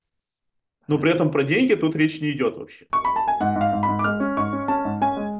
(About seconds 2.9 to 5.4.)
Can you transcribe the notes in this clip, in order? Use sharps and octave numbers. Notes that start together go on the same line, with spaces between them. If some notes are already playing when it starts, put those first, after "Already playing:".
C#6
B5
A5
G#5
G#2 F#5
G#2
F5
G#2
B5
G#2
D6
G#3 F6
C#4
G#2 C#6
C#4
C#4 A5
G#2
C#4 G#5
G#3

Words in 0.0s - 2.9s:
Но при этом про деньги тут речь не идет вообще.